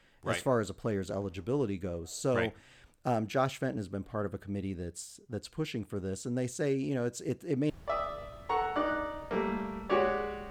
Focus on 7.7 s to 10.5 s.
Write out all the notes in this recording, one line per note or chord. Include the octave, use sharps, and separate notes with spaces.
D5 E5 D#6
A4 F#5 A#5 C#6
D#4 D5 F#6
G3 A3 A#3
G#3 F#4 G4 C#5 D5